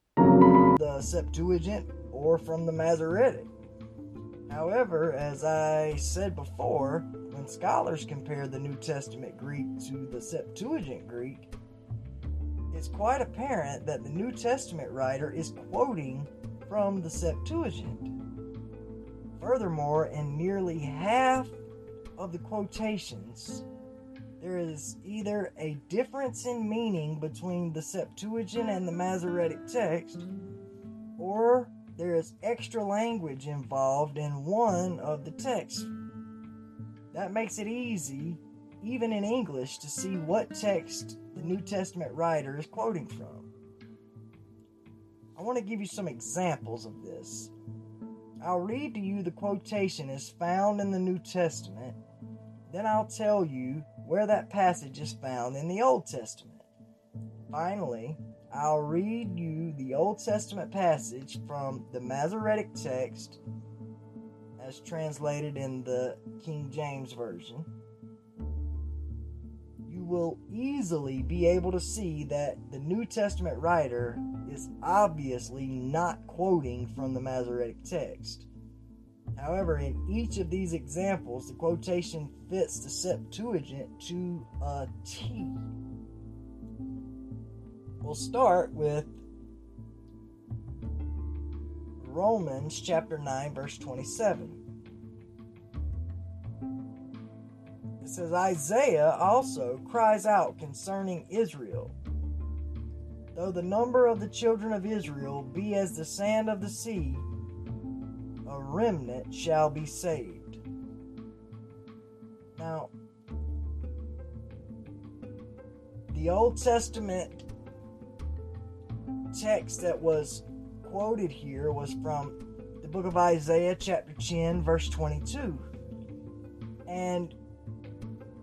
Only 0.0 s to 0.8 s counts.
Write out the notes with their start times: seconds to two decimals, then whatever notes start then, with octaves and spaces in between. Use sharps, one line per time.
0.17 F1 F2 C#3 F#3 A#3 A#5
0.41 B5
0.55 B5